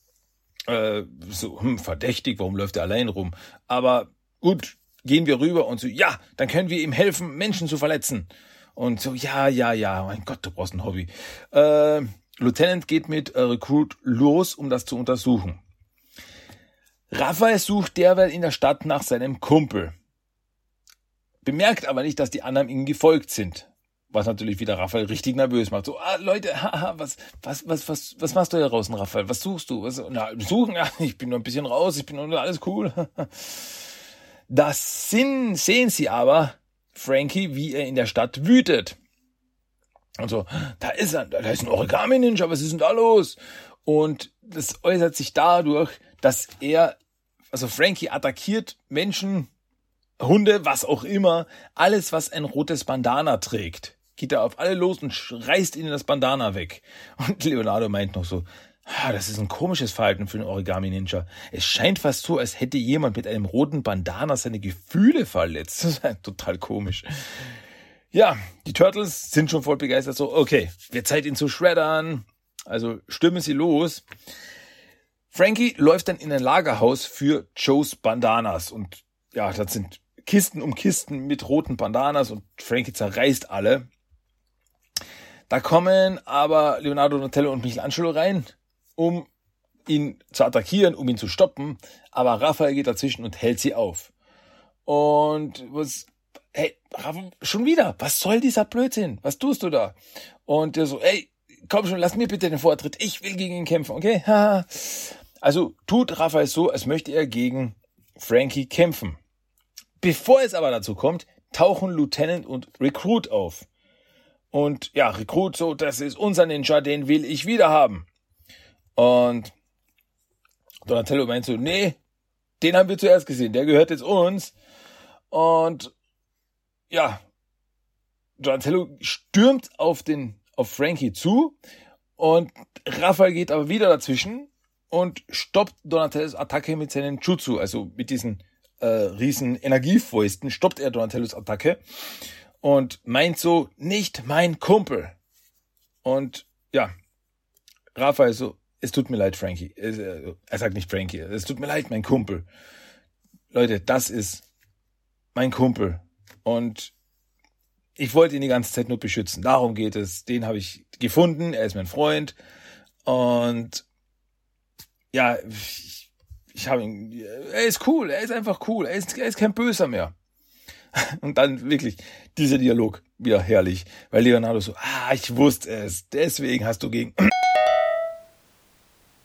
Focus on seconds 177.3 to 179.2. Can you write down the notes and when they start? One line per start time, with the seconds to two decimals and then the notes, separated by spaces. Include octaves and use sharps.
177.31 F#5
177.43 F#5
177.55 D#5
177.67 E5